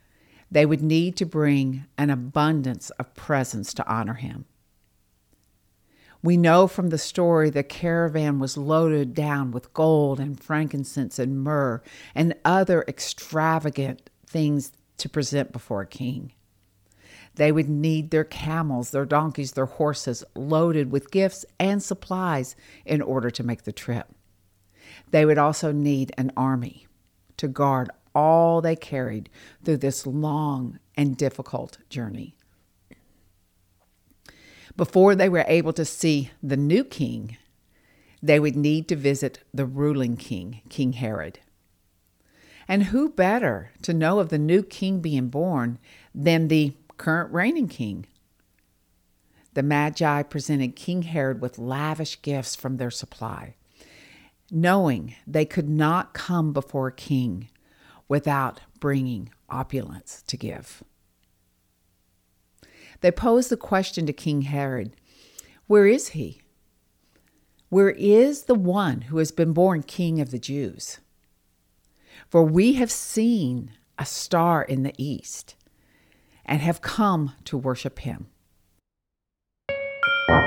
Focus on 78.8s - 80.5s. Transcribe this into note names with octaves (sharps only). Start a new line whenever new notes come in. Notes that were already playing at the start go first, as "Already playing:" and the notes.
C#5
F6 D7
E2 A#2 D3 A#6